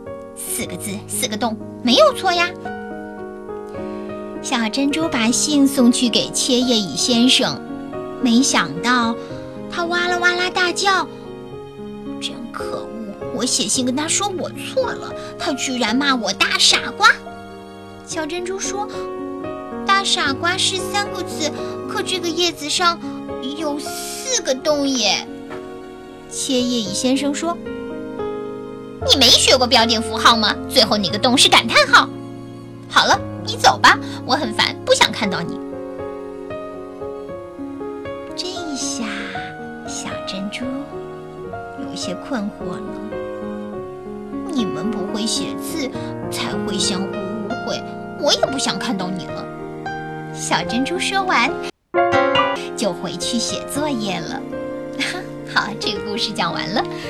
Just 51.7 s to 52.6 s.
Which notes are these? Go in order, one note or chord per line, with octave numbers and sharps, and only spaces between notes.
F4 C#5 F5
C4 C#4 G4
B4 D6 F7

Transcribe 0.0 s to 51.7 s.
四个字，四个洞，没有错呀。小珍珠把信送去给切叶蚁先生，没想到他哇啦哇啦大叫，真可恶！我写信跟他说我错了，他居然骂我大傻瓜。小珍珠说：“大傻瓜是三个字，可这个叶子上有四个洞耶。”切叶蚁先生说：“你没学过标点符号吗？最后那个洞是感叹号。”好了，你走吧，我很烦，不想看到你。这一下小珍珠有些困惑了。你们不会写字，才会相互误会。我也不想看到你了。小珍珠说完，